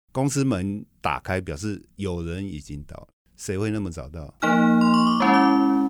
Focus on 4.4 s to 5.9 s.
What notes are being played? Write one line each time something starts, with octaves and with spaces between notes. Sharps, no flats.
F3 A#3 D#4 F6
C6
C#6
D6
G#3 C#4 E4
D6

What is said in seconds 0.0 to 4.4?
公司门打开，表示有人已经到了。谁会那么早到？